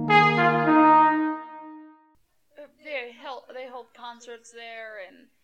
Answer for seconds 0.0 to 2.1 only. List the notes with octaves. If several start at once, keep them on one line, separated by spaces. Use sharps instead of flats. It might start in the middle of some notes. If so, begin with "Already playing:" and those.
Already playing: D#3 A#3
G#4
F4
D#4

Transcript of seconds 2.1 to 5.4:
uh, they held they hold concerts there and